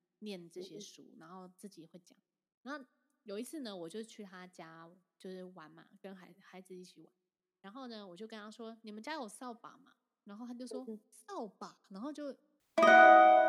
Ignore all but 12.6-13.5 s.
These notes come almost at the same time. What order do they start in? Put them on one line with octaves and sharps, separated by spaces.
E4 D#5 F#5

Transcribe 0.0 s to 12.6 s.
念这些书，然后自己会讲。然后有一次呢，我就去他家，就是玩嘛，跟孩孩子一起玩。然后呢，我就跟他说：“你们家有扫把吗？”然后他就说：“扫把。”然后就